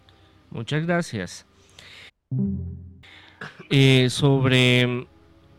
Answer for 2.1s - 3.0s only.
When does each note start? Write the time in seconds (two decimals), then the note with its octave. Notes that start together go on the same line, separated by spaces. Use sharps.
2.32 C3
2.39 G3
2.46 F2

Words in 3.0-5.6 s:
Eh, sobre